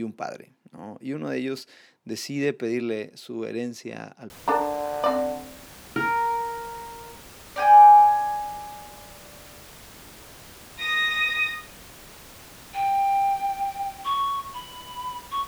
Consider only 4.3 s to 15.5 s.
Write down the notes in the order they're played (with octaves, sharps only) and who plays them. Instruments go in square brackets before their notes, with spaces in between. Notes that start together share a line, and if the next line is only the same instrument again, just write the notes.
[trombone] D3 [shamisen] D4 A4 A#4
[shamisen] C4 D5
[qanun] A#4
[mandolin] D5 G5 G#5
[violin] D#6 A#6
[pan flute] G5
C#6
B5
C#6